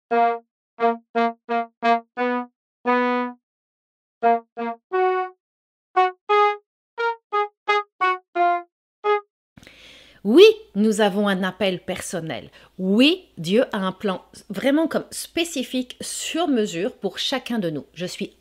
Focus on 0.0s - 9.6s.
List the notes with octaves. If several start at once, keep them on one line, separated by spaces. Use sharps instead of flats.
A#3
A#3
A#3
A#3
A#3
B3
B3
A#3
A#3
F#4
F#4
G#4
A#4
G#4
G#4
F#4
F4
G#4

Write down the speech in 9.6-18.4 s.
Oui, nous avons un appel personnel. Oui, Dieu a un plan vraiment comme spécifique sur mesure pour chacun de nous. Je suis